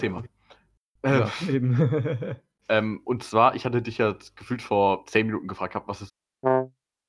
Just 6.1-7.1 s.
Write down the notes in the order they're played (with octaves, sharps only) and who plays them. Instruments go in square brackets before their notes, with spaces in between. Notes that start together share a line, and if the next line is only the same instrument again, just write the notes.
[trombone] C3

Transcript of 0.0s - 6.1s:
Thema. Ja, eben. ähm, und zwar, ich hatte dich ja gefühlt vor 10 Minuten gefragt, gehabt, was ist